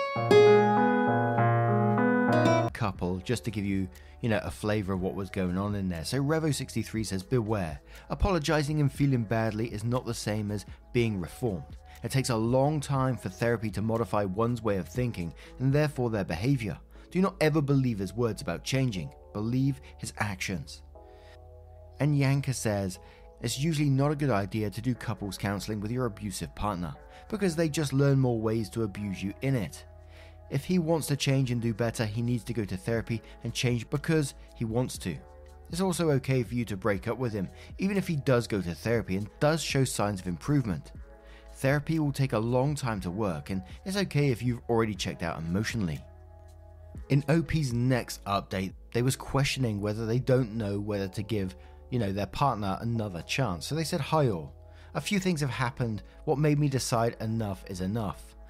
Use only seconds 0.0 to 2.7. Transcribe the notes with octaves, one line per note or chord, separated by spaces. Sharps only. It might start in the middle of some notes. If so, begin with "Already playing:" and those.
Already playing: C#5
A#2
G#4
G#3
B3
A#2
A#2
G#3
B3
A#2 D#4
E4